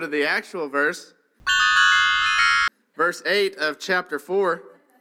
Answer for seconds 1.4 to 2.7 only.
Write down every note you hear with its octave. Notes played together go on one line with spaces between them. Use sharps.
C#6 F#6 G6 A6 F7 G7
D#6 G#6 A6 D#7
C#6 F6 F#6 G#6 F#7
C7
E6 A6 D#7
E6 F6 A#6 C7 C#7